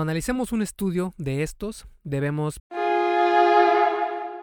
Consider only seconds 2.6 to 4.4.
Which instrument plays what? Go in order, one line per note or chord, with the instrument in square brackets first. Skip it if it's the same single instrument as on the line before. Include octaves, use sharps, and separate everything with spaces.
[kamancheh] F4 G#4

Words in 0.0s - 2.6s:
analicemos un estudio de estos, debemos